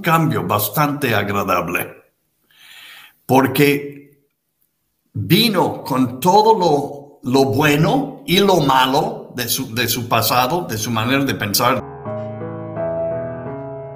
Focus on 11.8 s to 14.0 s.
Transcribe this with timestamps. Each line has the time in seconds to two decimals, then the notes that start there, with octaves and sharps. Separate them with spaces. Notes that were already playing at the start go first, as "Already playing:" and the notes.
Already playing: D#2 C#3
12.05 A2 D#5
12.40 E3
12.76 E2 E5
12.97 E5
13.11 B2
13.46 C#3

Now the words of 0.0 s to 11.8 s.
cambio bastante agradable, porque vino con todo lo, bueno y lo malo de su, de su pasado, de su manera de pensar,